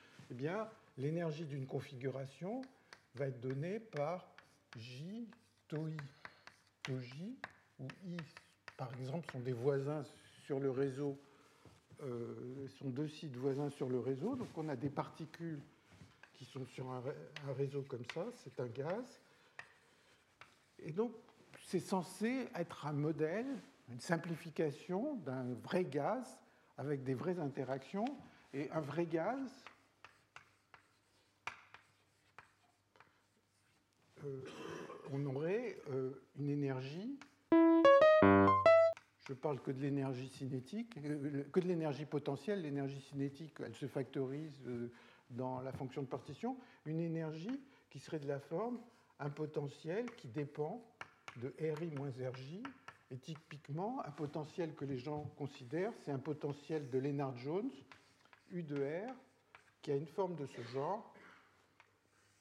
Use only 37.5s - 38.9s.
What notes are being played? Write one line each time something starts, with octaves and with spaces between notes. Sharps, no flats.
E4
C#5
D#5
G2
C6
E5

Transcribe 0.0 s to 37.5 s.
eh bien, l'énergie d'une configuration va être donnée par J, tau I. J, où I, par exemple, sont des voisins sur le réseau, euh, sont deux sites voisins sur le réseau. Donc on a des particules qui sont sur un, réseau comme ça, c'est un gaz. Et donc c'est censé être un modèle, une simplification d'un vrai gaz avec des vraies interactions. Et un vrai gaz, euh, on aurait euh, une énergie